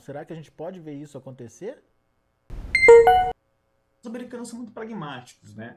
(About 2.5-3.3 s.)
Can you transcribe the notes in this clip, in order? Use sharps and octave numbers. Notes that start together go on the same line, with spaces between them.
C7
A#4
F#5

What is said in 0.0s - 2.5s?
Será que a gente pode ver isso acontecer?